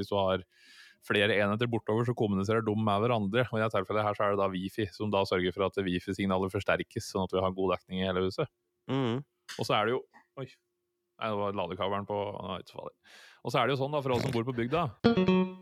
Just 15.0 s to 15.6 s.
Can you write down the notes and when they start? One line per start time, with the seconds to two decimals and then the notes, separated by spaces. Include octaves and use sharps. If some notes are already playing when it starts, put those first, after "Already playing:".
15.06 A#3
15.17 F#3
15.28 F#3